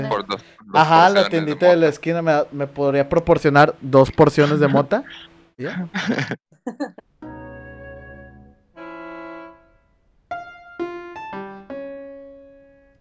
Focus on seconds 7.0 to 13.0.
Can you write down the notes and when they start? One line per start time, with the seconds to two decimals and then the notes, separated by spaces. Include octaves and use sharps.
7.22 C#2 B2 D#4 C#5
8.76 F3 C#4 E4
10.31 F5
10.79 F4
11.16 A5
11.33 G3
11.70 C#4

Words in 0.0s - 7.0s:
¿eh? Por dos- dos Ajá, la tiendita de, la esquina me, me podría proporcionar dos porciones de mota. ¿Ya?